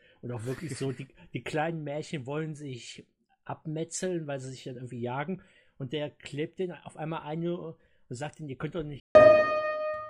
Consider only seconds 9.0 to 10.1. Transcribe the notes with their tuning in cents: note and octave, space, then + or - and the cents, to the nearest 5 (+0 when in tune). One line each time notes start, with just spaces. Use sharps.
D#5 -25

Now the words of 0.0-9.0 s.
Und auch wirklich so, die, die kleinen Märchen wollen sich abmetzeln, weil sie sich dann irgendwie jagen. Und der klebt den auf einmal ein und sagt ihnen, ihr könnt doch nicht-